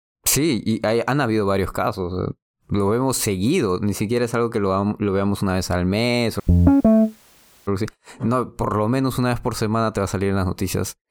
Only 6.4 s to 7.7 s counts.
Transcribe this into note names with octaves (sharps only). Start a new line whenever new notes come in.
F2
C#4
A3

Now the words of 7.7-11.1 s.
algo así. No, por lo menos una vez por semana te va a salir en las noticias